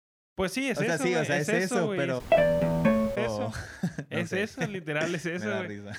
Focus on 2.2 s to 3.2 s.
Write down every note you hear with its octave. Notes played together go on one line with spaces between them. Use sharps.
E5
E2 D5
E2
A3 C#5